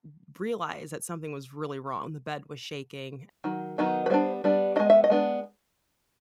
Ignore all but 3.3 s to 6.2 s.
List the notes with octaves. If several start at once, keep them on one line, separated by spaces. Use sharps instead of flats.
D#3 F#3
D#3 F#3 B3 D#4
B4
G3 B3 D4 C5
G3 B3 D4
G#3 B3 D4 D#5
E5
D#5
G#3 B3 D4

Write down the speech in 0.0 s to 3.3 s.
realized that something was really wrong. The bed was shaking.